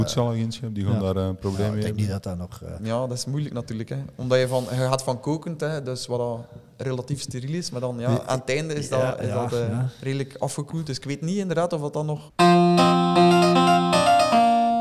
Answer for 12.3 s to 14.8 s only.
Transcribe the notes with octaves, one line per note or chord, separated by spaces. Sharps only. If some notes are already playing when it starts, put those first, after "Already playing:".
F3 C5
C4 D#5
F3
F5
D#5
C4
F5
D4 D#5
F5
D#5
A#3